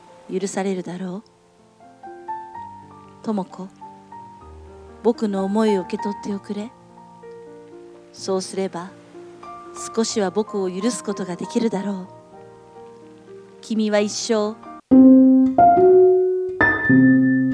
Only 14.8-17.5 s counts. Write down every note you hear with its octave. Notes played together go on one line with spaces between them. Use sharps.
C4
F5
F#4
A6
C3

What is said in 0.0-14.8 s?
許されるだろう。智子僕の思いを受け取っておくれ。そうすれば少しは僕を許すことができるだろう。君は一生